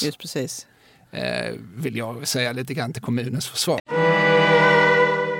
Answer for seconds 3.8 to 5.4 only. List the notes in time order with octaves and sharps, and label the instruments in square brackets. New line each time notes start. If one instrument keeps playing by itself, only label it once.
[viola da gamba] D#3 E3 G3 [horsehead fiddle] B4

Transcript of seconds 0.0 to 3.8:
just precis. Eh, vill jag säga lite grann till kommunens försvar.